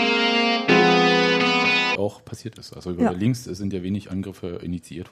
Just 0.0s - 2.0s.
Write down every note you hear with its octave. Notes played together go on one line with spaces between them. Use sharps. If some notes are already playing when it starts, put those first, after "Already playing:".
Already playing: G#3 A#3 C4 G#4
F3 G#3 B3 C4
B3
B3